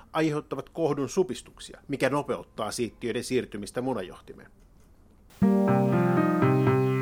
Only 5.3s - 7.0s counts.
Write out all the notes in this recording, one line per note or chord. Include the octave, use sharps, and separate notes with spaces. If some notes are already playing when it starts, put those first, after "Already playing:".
G3 A#3
C3
F3
D#4
C3
C3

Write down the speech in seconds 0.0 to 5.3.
aiheuttavat kohdun supistuksia, mikä nopeuttaa siittiöiden siirtymistä munajohtimeen.